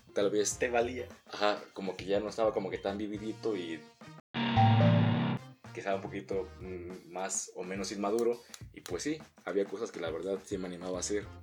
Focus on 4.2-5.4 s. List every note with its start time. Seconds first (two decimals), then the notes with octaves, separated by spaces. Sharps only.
4.36 C2 A#3
4.56 A2 G5
4.80 E3 D5